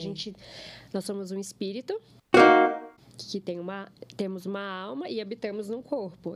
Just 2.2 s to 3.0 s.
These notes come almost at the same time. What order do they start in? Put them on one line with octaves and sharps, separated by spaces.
F#4 A#3 D#4